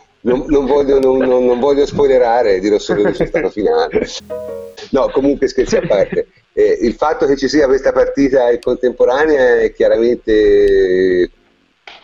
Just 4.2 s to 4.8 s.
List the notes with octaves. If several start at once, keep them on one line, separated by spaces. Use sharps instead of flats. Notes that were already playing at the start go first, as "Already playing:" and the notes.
Already playing: E1
B4 D#5
A#4 C#5